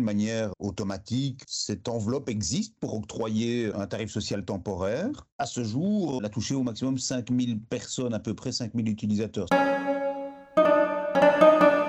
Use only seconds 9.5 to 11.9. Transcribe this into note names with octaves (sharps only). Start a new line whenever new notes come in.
C#4
D#4
D4
C#4
D4
D#4
D4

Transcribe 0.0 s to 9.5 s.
de manière automatique. Cette enveloppe existe pour octroyer un tarif social temporaire. À ce jour, elle a touché au maximum 5000 personnes, à peu près 5000 utilisateurs,